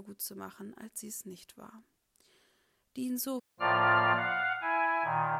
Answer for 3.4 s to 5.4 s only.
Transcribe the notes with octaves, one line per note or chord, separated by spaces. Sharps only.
A2 F3 A#3 F4 D5 F6
F5 F#5
E4 G#5
A#2 D#3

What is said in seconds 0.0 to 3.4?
gut zu machen, als sie es nicht war die ihn so